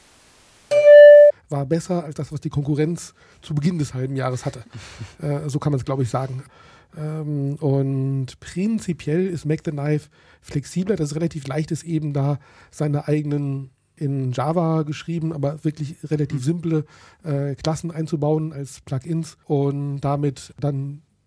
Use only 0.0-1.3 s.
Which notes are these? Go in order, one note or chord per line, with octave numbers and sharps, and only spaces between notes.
D5